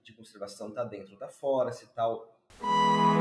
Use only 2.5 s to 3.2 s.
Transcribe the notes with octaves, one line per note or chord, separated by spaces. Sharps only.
E3 G#3 B3 B5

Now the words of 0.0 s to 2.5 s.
de conservação está dentro ou está fora, se tal